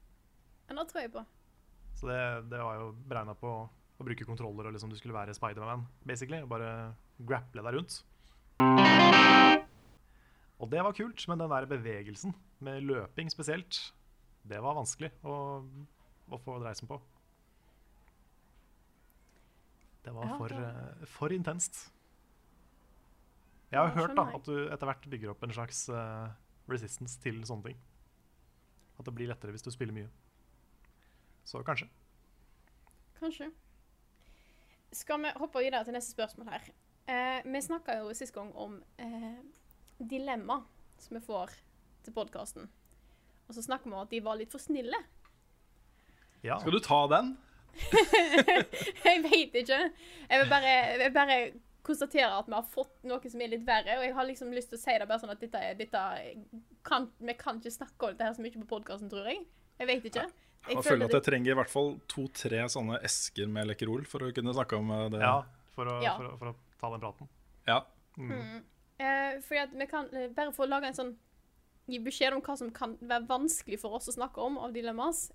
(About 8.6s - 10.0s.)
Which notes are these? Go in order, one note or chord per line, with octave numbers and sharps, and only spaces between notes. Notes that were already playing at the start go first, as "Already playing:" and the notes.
Already playing: C3
G3
D#4
F4
C4 D#4 G4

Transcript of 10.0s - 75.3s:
Og det var kult, men den der bevegelsen, med løping spesielt, det var vanskelig å, å få dreisen på. Det var for, eh, for intenst. Jeg har jo hørt da, at du etter hvert bygger opp en slags uh, resistance til sånne ting. At det blir lettere hvis du spiller mye. Så kanskje. Kanskje. Skal vi hoppe videre til neste spørsmål her? Uh, vi snakka jo sist gang om eh, dilemma som vi får til podkasten. Og så snakker vi om at de var litt for snille. Ja. Skal du ta den? Jeg veit ikke. Jeg vil bare, jeg vil bare konstatere at vi har fått noe som er litt verre. Og jeg har liksom lyst til å si det bare sånn at dette, dette kan, Vi kan ikke snakke om dette her så mye på podkasten, tror jeg. Jeg vet ikke. Jeg føler at jeg trenger i hvert fall to-tre sånne esker med Lekkerol for å kunne snakke om eh, det. Ja, for å, Ja. For, å, for å ta den praten. Ja. Eh, fordi at vi kan eh, Bare for å lage en sånn Gi beskjed om hva som kan være vanskelig for oss å snakke om av dilemmas,